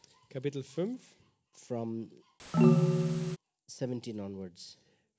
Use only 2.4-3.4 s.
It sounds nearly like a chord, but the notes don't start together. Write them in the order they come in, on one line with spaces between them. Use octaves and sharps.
E3 A#3 F#4 D3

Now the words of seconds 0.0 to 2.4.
Kapitel 5, from